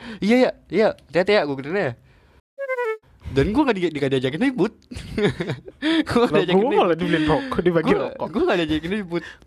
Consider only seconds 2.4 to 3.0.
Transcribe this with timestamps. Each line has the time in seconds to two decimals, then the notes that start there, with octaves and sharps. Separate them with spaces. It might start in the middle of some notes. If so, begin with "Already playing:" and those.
2.58 C#5
2.67 C5
2.76 B4
2.85 A4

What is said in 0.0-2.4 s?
iya iya iya. Hati ya gue gitu nih